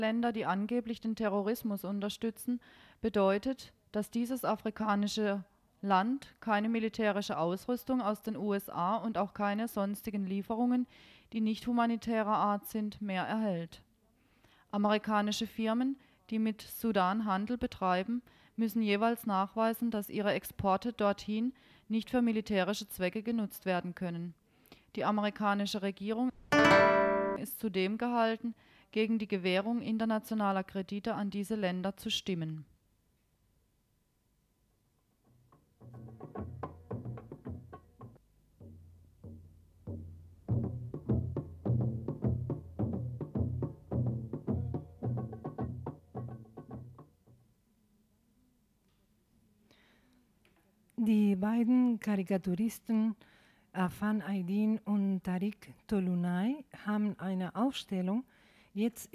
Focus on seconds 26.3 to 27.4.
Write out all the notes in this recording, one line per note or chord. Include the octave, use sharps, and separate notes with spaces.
D4
A3
E4
G3